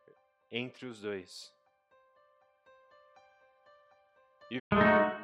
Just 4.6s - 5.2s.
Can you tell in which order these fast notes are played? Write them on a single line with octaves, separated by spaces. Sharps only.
G#3 A3 D#4 F#4